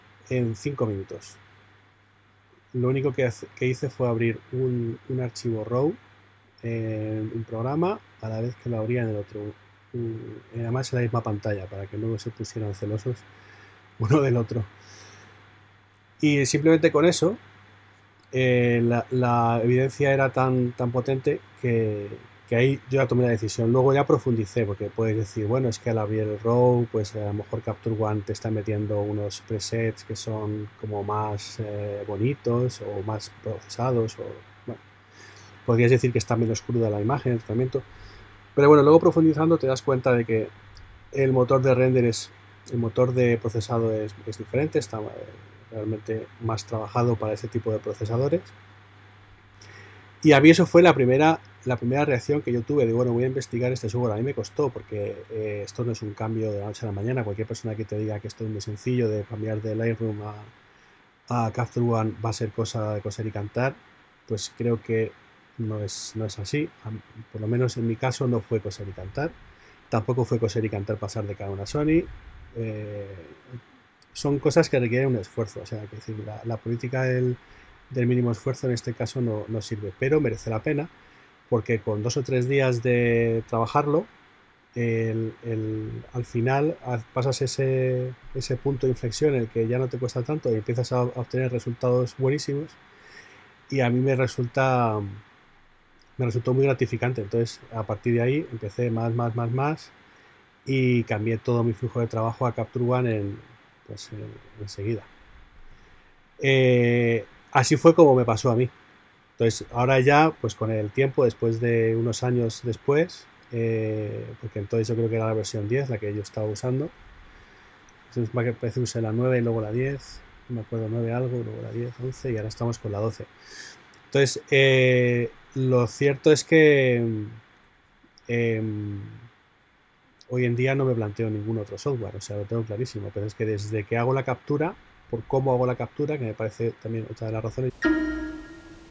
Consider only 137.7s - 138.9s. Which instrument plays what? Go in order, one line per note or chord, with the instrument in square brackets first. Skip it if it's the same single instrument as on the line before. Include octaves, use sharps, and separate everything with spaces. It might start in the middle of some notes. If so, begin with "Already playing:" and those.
[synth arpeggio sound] A1 D#4 E4 F6 G#6 A#6